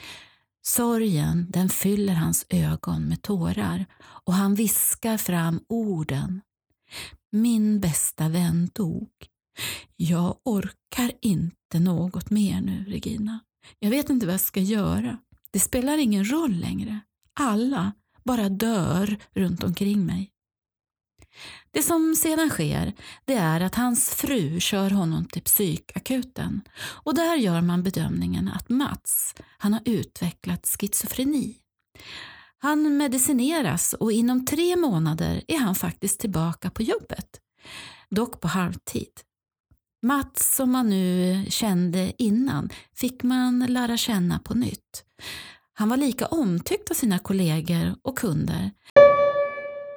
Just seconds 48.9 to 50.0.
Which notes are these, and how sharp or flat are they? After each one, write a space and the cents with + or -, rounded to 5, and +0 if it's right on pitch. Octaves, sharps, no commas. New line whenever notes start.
D5 -40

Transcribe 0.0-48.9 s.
Sorgen den fyller hans ögon med tårar och han viskar fram orden min bästa vän dog. Jag orkar inte något mer nu, Regina. Jag vet inte vad jag ska göra. Det spelar ingen roll längre. Alla bara dör runt omkring mig. Det som sedan sker det är att hans fru kör honom till psykakuten och där gör man bedömningen att Mats han har utvecklat schizofreni. Han medicineras och inom tre månader är han faktiskt tillbaka på jobbet. Dock på halvtid. Mats som man nu kände innan fick man lära känna på nytt. Han var lika omtyckt av sina kollegor och kunder